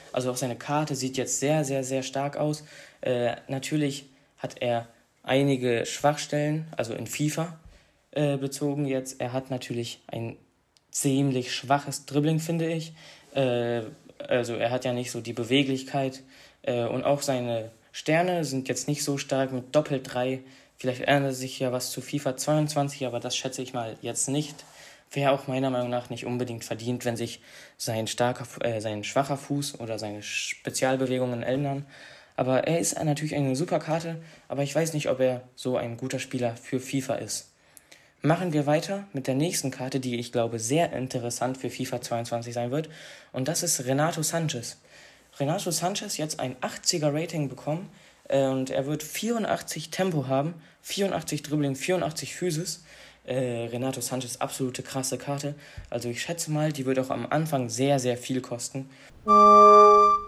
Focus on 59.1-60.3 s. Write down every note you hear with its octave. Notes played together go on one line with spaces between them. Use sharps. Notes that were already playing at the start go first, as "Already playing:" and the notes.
G#3 D6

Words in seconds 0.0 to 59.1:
Also auch seine Karte sieht jetzt sehr, sehr, sehr stark aus. Äh, natürlich hat er einige Schwachstellen, also in FIFA äh, bezogen jetzt. Er hat natürlich ein ziemlich schwaches Dribbling, finde ich. Äh, also er hat ja nicht so die Beweglichkeit äh, und auch seine Sterne sind jetzt nicht so stark mit Doppel 3. Vielleicht ändert sich ja was zu FIFA 22, aber das schätze ich mal jetzt nicht wäre auch meiner Meinung nach nicht unbedingt verdient, wenn sich sein starker, äh, sein schwacher Fuß oder seine Spezialbewegungen ändern. Aber er ist natürlich eine super Karte, aber ich weiß nicht, ob er so ein guter Spieler für FIFA ist. Machen wir weiter mit der nächsten Karte, die ich glaube sehr interessant für FIFA 22 sein wird. Und das ist Renato Sanchez. Renato Sanchez jetzt ein 80er Rating bekommen äh, und er wird 84 Tempo haben, 84 Dribbling, 84 Physis. Äh, Renato Sanchez absolute krasse Karte. Also ich schätze mal, die wird auch am Anfang sehr, sehr viel kosten.